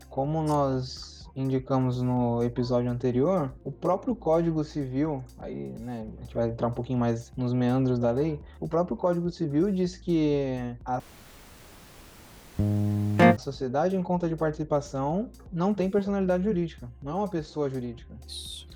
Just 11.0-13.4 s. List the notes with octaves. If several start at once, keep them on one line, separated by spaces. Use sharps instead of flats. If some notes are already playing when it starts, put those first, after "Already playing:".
G#2
F3 A#3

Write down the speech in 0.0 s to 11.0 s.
Como nós indicamos no episódio anterior, o próprio Código Civil, aí, né, a gente vai entrar um pouquinho mais nos meandros da lei, o próprio Código Civil diz que a